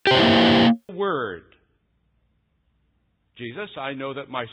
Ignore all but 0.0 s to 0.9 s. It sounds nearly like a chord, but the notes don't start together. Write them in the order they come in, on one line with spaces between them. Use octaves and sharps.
G4 C5 C#5 E4 A#3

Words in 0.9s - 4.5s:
word, Jesus, I know that my